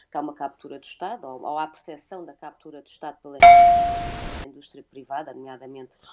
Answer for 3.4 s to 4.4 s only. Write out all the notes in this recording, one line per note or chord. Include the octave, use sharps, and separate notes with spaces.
F5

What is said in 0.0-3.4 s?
que há uma captura do Estado, ou, ou há percepção da captura do Estado pela